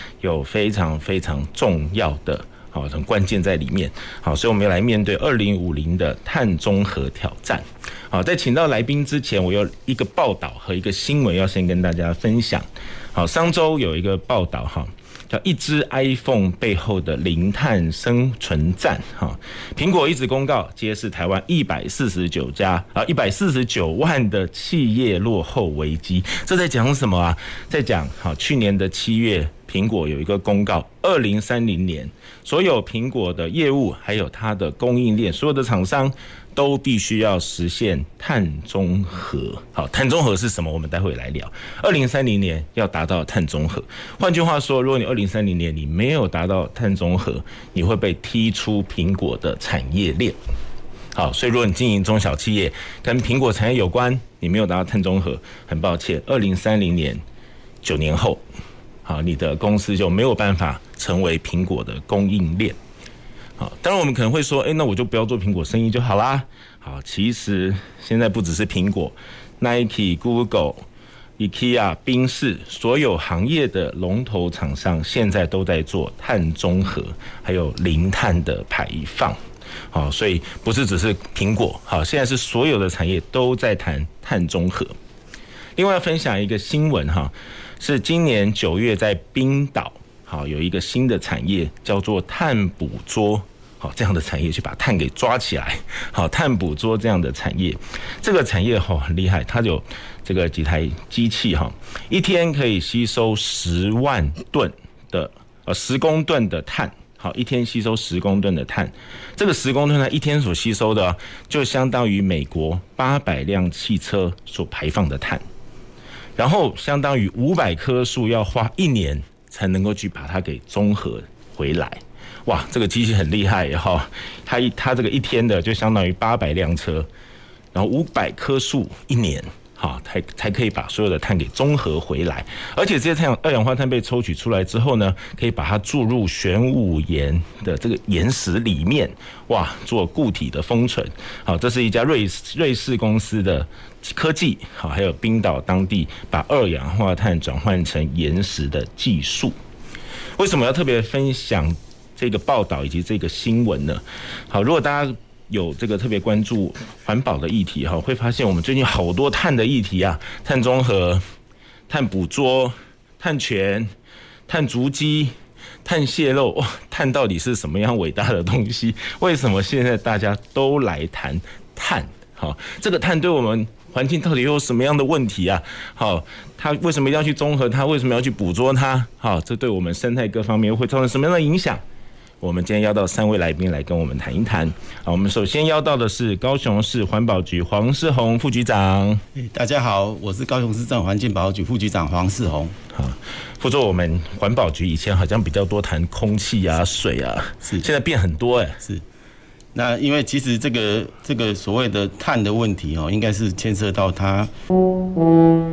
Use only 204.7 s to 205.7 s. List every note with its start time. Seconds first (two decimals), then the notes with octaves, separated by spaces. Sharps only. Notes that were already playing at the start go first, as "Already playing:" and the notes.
Already playing: F#3
205.17 E3